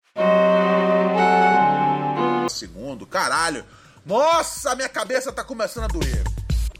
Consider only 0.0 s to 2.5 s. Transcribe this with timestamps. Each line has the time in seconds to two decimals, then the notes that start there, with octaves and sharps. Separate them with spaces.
0.17 F#3 G3 C4 F#4 C5 D#5
1.14 A4 F#5 G#5
1.53 D3 F#3 G3 C4
2.15 B3 F4